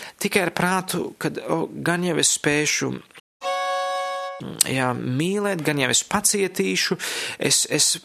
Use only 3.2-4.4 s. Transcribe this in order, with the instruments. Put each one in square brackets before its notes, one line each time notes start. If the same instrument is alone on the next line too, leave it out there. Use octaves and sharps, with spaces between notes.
[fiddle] C#5 F#5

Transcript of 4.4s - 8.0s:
jā, mīlēt, gan jau es pacietīšu, es, es